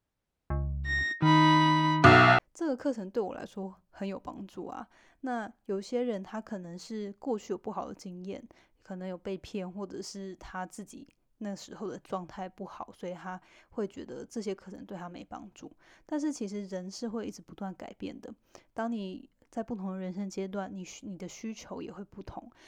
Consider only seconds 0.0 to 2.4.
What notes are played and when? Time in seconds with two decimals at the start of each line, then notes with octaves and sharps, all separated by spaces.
0.50 C#2
0.87 A#6
1.22 D#3 D#4 B5
2.04 B1 E5 F5